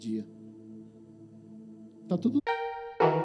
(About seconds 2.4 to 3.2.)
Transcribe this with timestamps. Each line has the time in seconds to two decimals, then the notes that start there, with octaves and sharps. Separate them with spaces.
2.47 A#4 G5
3.00 D#3 E3 F#4 A#4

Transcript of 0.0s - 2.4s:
dia. Está tudo